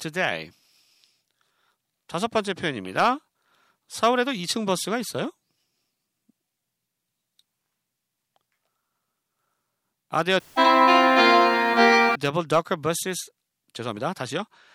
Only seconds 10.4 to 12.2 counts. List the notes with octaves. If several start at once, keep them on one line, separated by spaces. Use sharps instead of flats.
C4 E4
F4
A#3 F4
A#3 G4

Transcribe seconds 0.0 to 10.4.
today? 다섯 번째 표현입니다. 서울에도 2층 버스가 있어요? Are there